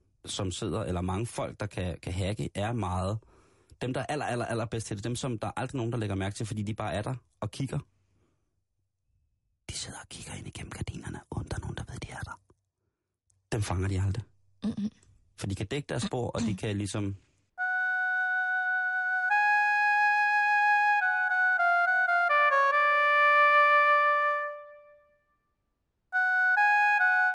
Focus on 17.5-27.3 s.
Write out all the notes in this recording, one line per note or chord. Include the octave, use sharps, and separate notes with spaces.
F#5
G#5
F#5
F#5
F5
F#5
F5
D5
C#5
D5
F#5
G#5
F#5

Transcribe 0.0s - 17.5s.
som sidder, eller mange folk, der kan, kan hacke, er meget dem, der er aller, aller, aller bedst til det, dem, som der er aldrig nogen, der lægger mærke til, fordi de bare er der og kigger. De sidder og kigger ind igennem gardinerne, uden der er nogen, der ved, de er der. Dem fanger de aldrig. Mm-hmm. For de kan dække deres spor, og de kan ligesom...